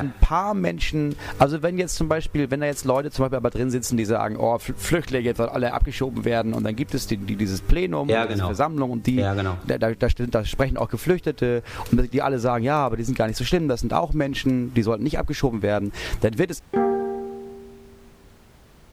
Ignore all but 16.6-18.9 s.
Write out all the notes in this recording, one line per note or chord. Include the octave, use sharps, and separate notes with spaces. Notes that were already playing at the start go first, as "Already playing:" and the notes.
A#3 G4